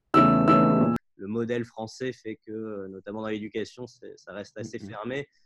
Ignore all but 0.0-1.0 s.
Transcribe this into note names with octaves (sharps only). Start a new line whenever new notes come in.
E2 C#3 E3 A3 E6
E2 C#3 E3 A3 E6
A#2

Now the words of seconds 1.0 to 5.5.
le modèle français fait que, notamment dans l'éducation, ça reste assez fermé.